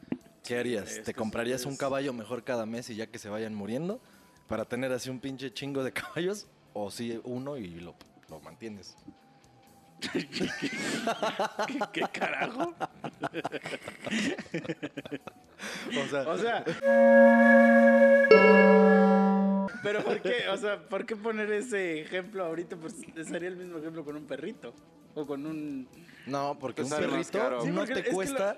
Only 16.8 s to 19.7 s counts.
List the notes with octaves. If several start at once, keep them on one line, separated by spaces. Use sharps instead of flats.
A#3 C#5
G3 A4